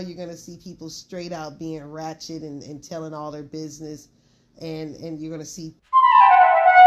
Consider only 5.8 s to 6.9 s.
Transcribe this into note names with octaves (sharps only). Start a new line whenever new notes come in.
C6
B5
A5
G5
F#5
E5
E5
F#5